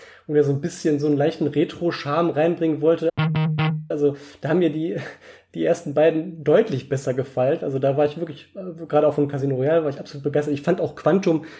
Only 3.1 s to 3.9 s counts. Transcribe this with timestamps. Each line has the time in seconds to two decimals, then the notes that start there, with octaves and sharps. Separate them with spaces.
3.18 D#3
3.35 D#3
3.59 D#3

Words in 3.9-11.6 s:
Also da haben mir die, die ersten beiden deutlich besser gefallen. Also da war ich wirklich, äh, gerade auch von Casino Royale, war ich absolut begeistert. Ich fand auch Quantum